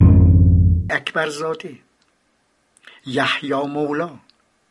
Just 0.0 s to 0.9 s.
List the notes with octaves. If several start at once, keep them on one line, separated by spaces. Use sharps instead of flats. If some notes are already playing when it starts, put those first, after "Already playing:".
G#1 F2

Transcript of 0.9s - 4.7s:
اکبرزاده. یحیی مولا.